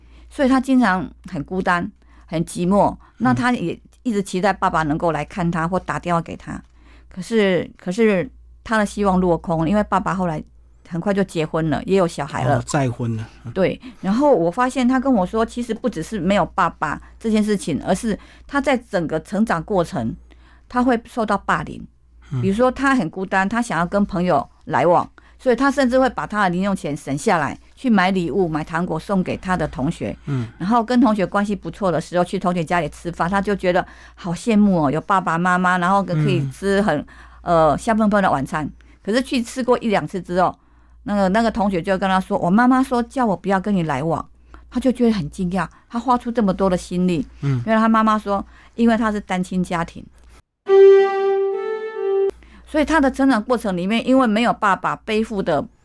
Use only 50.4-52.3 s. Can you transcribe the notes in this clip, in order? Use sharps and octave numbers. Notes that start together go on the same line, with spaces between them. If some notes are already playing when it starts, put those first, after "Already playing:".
G4
A4
G4